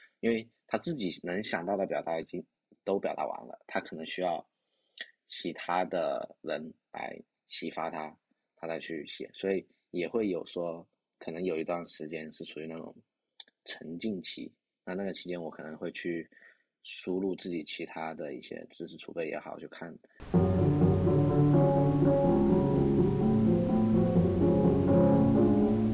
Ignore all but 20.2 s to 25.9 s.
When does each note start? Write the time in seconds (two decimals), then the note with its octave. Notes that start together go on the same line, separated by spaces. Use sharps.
20.34 F#2
20.58 D3 F#3
20.81 F#2
21.06 D3 F#3
21.29 D3
21.53 F#3 C#4
21.77 D3
22.02 F#3 C#4
22.24 C#2
22.49 C#3 F#3
22.73 C#2
22.97 C#3 F#3
23.21 A2
23.45 F3 B3 F#4
23.69 A2
23.92 F3 B3 F#4
24.15 F#2
24.40 C#3 F3 G#3 C#4
24.64 F#2
24.88 C#3 F3 G#3 C#4
25.12 A2
25.35 G#3 D4 F4
25.60 A2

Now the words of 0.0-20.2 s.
因为他自己能想到的表达已经都表达完了，他可能需要其他的人来启发他，他再去写，所以也会有说，可能有一段时间是属于那种沉浸期，那那个期间我可能会去输入自己其他的一些知识储备也好，去看